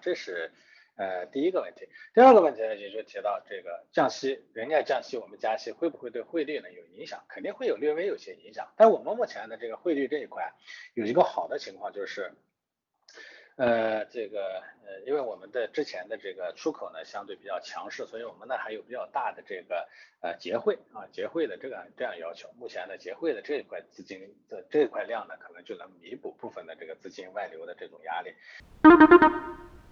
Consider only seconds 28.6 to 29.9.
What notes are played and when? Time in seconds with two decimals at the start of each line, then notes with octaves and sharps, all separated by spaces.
28.84 D#4
28.90 F4
29.00 D#4
29.11 F4
29.22 D#4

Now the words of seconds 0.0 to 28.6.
这是呃第一个问题。第二个问题呢，也就提到这个降息，人家降息，我们加息，会不会对汇率呢有影响？肯定会有略微有些影响。但我们目前的这个汇率这一块，有一个好的情况就是。呃，这个呃，因为我们的之前的这个出口呢相对比较强势，所以我们呢还有比较大的这个呃结汇啊结汇的这个这样要求。目前呢结汇的这一块资金的这一块量呢，可能就能弥补部分的这个资金外流的这种压力，